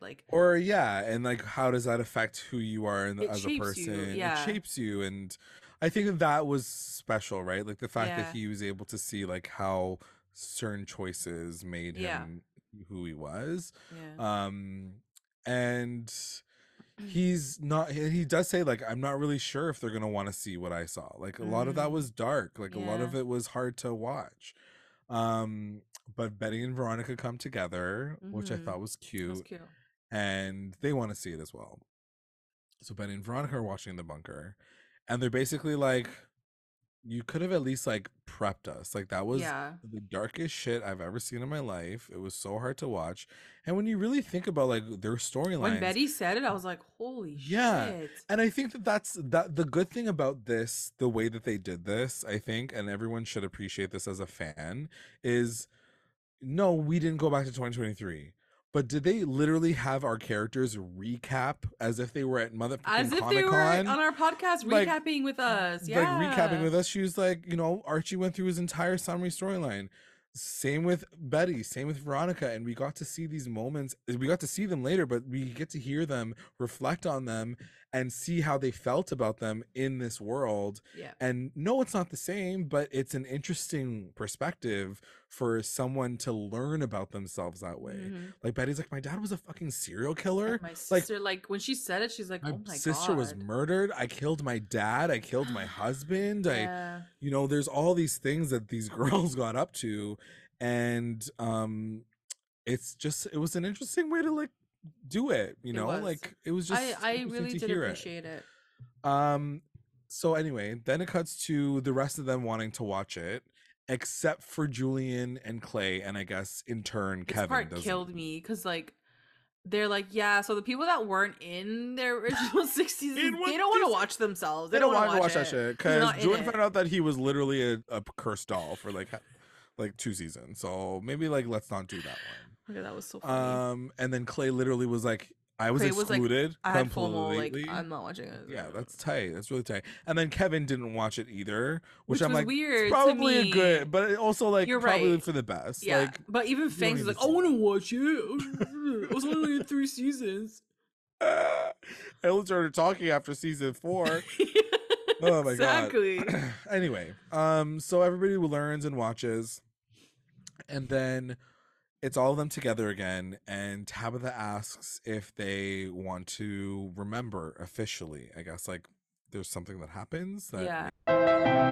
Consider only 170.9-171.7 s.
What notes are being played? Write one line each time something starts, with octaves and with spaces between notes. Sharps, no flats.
E3 C5 E5
C5 E5
C3 E5 G5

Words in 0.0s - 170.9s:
Like or yeah and like how does that affect who you are in the, It as a shapes you, person yeah. it shapes you and i think that was special right like the fact Yeah. that he was able to see like how certain choices made him who he was yeah, um and he's not he does say like i'm not really sure if they're gonna want to see what i saw like a lot of that Mm. was dark like a lot of it was hard to watch um but betty and veronica come together which i thought was cute was cute. and they want to see it as well. So Betty and Veronica are watching the bunker, and they're basically like, "You could have at least like prepped us. Like that was yeah, the darkest shit I've ever seen in my life. It was so hard to watch. And when you really think about like their storyline, when Betty said it, I was like, "Holy Yeah. shit!" and I think that that's that the good thing about this, the way that they did this, I think, and everyone should appreciate this as a fan, is no, we didn't go back to 2023. But did they literally have our characters recap as if they were at mother As if Comic they were on our podcast Like- recapping with us. Yeah. Like recapping with us. She was like, you know, Archie went through his entire summary storyline. Same with Betty, same with Veronica, and we got to see these moments. We got to see them later, but we get to hear them, reflect on them, and see how they felt about them in this world. Yeah. And no, it's not the same, but it's an interesting perspective for someone to learn about themselves that way. Mhm. Like Betty's like, my dad was a fucking serial killer. And my sister, like, when she said it, she's like, My "Oh my sister god." was murdered. I killed my dad. I killed my husband. I Yeah. you know there's all these things that these girls got up to and um it's just it was an interesting way to like do it you know was. like it was just I I really did hear it. appreciate it. um so anyway then it cuts to the rest of them wanting to watch it except for julian and clay and i guess in turn This kevin part doesn't killed me because like they're like, yeah. So the people that weren't in their original six seasons, they don't want to watch themselves. they don't want to watch that shit because julian found out that he was literally a, a cursed doll for like like two seasons so maybe like let's not do that one Okay, that was so funny. Um, and then Clay literally was like, I was Clay was like, excluded I had FOMO, like I'm not watching it. yeah, that's tight. That's really tight. And then Kevin didn't watch it either, which, Which I'm like, weird probably a good, but also like You're probably right. for the best. Yeah, Like, but even Fangs is like, I want to watch it. I was only in three seasons. I only started talking after season four. Oh my god. exactly. anyway, um, so everybody learns and watches, and then it's all of them together again. And Tabitha asks if they want to remember officially. I guess like there's something that happens that Yeah.